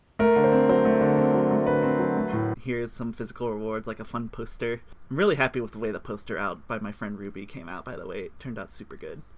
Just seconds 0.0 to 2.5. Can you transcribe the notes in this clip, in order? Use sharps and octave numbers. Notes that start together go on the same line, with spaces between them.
A3 A#4
D3
C5
C4
F#3 C5
A3
D3
C4
F#3
A3
D3 B4
C4
F#3
A3
A2